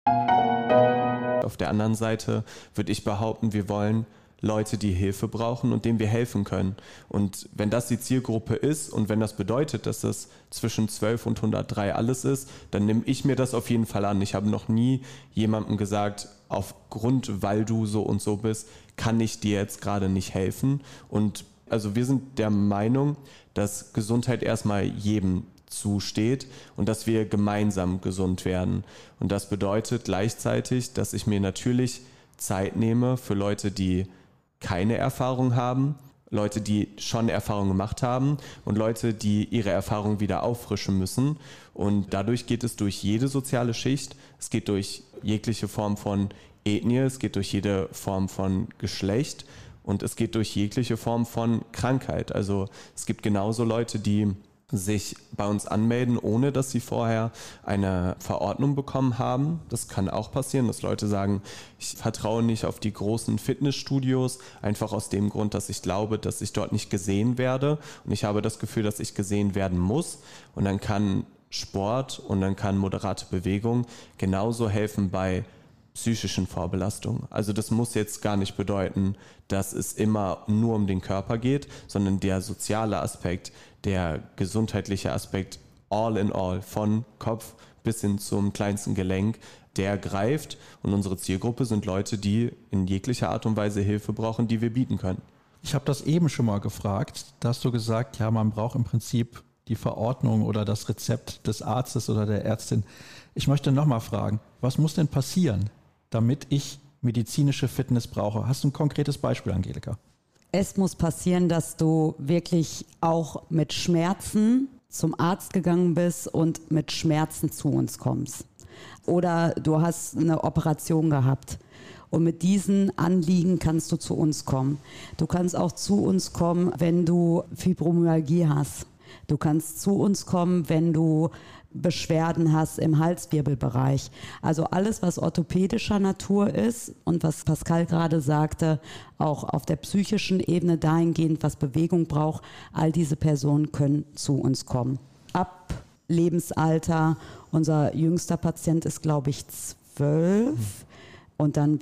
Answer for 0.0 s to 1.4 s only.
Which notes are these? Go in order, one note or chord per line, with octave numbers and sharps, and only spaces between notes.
B2 F5 G#5
F#5 A#5
A#3
B2 B4 D#5
B2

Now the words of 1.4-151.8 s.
Auf der anderen Seite würde ich behaupten, wir wollen Leute, die Hilfe brauchen und denen wir helfen können. Und wenn das die Zielgruppe ist und wenn das bedeutet, dass das zwischen 12 und 103 alles ist, dann nehme ich mir das auf jeden Fall an. Ich habe noch nie jemandem gesagt, aufgrund, weil du so und so bist, kann ich dir jetzt gerade nicht helfen. Und also wir sind der Meinung, dass Gesundheit erstmal jedem zusteht und dass wir gemeinsam gesund werden. Und das bedeutet gleichzeitig, dass ich mir natürlich Zeit nehme für Leute, die keine Erfahrung haben, Leute, die schon Erfahrung gemacht haben und Leute, die ihre Erfahrung wieder auffrischen müssen. Und dadurch geht es durch jede soziale Schicht, es geht durch jegliche Form von Ethnie, es geht durch jede Form von Geschlecht und es geht durch jegliche Form von Krankheit. Also es gibt genauso Leute, die sich bei uns anmelden, ohne dass sie vorher eine Verordnung bekommen haben. Das kann auch passieren, dass Leute sagen, ich vertraue nicht auf die großen Fitnessstudios, einfach aus dem Grund, dass ich glaube, dass ich dort nicht gesehen werde. Und ich habe das Gefühl, dass ich gesehen werden muss. Und dann kann Sport und dann kann moderate Bewegung genauso helfen bei psychischen Vorbelastungen. Also das muss jetzt gar nicht bedeuten, dass es immer nur um den Körper geht, sondern der soziale Aspekt, der gesundheitliche Aspekt, all in all, von Kopf bis hin zum kleinsten Gelenk, der greift. Und unsere Zielgruppe sind Leute, die in jeglicher Art und Weise Hilfe brauchen, die wir bieten können. Ich habe das eben schon mal gefragt. Da hast du gesagt, ja, man braucht im Prinzip die Verordnung oder das Rezept des Arztes oder der Ärztin. Ich möchte nochmal fragen, was muss denn passieren, damit ich medizinische Fitness brauche? Hast du ein konkretes Beispiel, Angelika? Es muss passieren, dass du wirklich auch mit Schmerzen zum Arzt gegangen bist und mit Schmerzen zu uns kommst. Oder du hast eine Operation gehabt. Und mit diesen Anliegen kannst du zu uns kommen. Du kannst auch zu uns kommen, wenn du Fibromyalgie hast. Du kannst zu uns kommen, wenn du Beschwerden hast im Halswirbelbereich. Also alles, was orthopädischer Natur ist und was Pascal gerade sagte, auch auf der psychischen Ebene dahingehend, was Bewegung braucht, all diese Personen können zu uns kommen. Ab Lebensalter, unser jüngster Patient ist, glaube ich, zwölf und dann